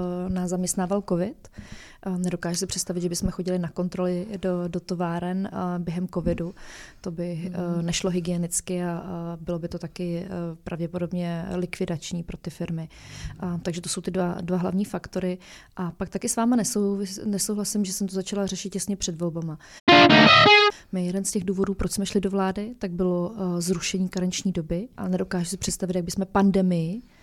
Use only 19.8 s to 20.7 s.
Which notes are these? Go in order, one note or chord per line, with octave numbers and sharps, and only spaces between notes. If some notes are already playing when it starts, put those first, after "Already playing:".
D4 F4
D2 D#4
D#5 E5
G#4